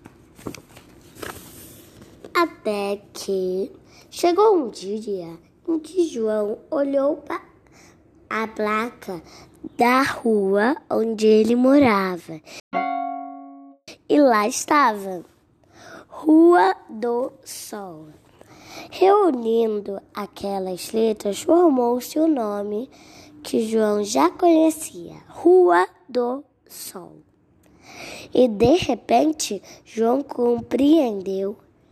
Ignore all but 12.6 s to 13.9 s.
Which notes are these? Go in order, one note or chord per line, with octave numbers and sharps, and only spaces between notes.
C#4 F5 F#5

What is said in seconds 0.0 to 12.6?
Até que chegou um dia em que João olhou para a placa da rua onde ele morava.